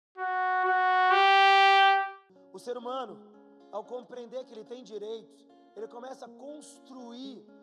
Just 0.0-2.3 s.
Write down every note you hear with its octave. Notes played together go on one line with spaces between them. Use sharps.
F#4
F#4
G4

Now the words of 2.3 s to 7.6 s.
O ser humano, ao compreender que ele tem direitos, ele começa a construir